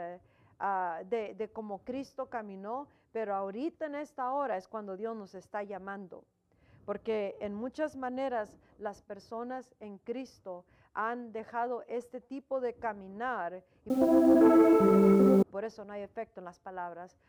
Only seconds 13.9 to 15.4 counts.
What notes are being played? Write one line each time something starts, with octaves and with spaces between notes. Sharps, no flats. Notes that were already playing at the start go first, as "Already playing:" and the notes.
Already playing: C4
E4
A4
G3
C4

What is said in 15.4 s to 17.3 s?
por eso no hay efecto en las palabras.